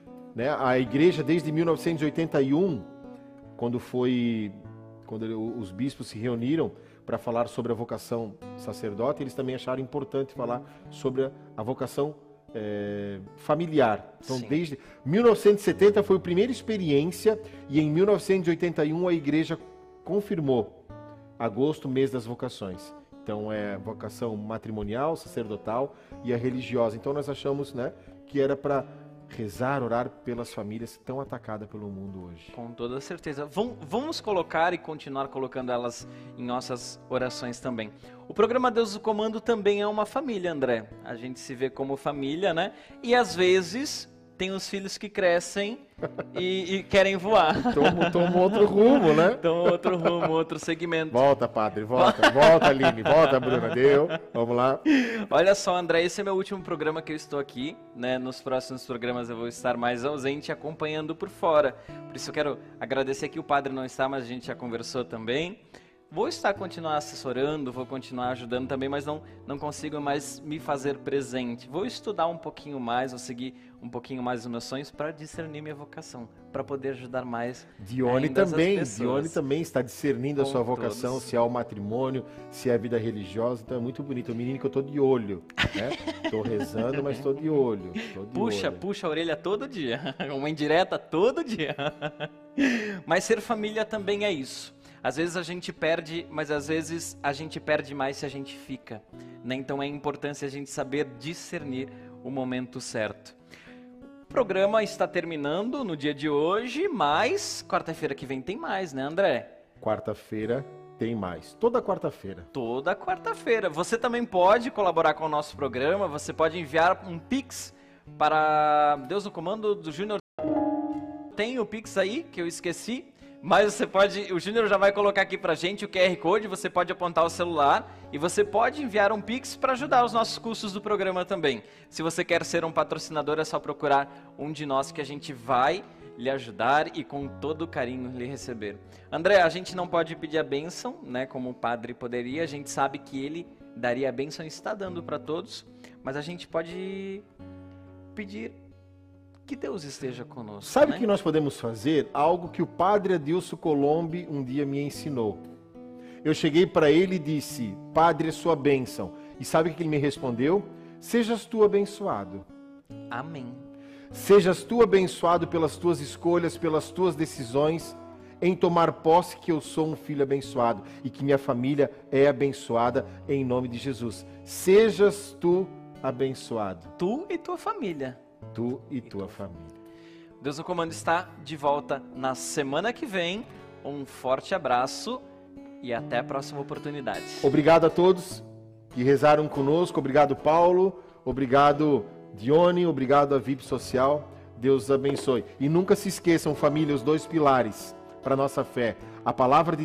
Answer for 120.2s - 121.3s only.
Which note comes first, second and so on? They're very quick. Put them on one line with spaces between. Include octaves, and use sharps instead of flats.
D#5 D#4 D4 F5 G#5